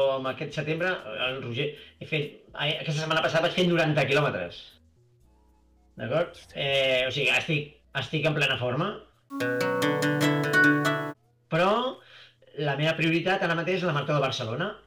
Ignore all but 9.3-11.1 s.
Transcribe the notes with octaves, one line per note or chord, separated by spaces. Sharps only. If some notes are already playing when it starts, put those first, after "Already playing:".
Already playing: C#4
B2
F#3
D3
D3
D3 E4 E5
D3
F#4 F#5
D3
D4 E4 E5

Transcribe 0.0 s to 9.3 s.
amb aquest setembre, el Roger, he fet... Aquesta setmana passada vaig fer 90 quilòmetres. D'acord? Eh, o sigui, estic, estic en plena forma,